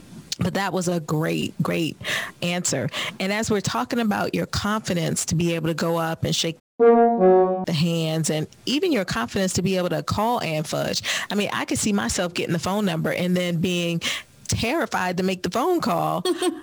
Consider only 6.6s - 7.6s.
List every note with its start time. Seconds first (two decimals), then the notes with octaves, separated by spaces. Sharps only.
6.80 A#3
7.19 F#3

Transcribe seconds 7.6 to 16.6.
the hands and even your confidence to be able to call Ann Fudge, I mean, I could see myself getting the phone number and then being terrified to make the phone call.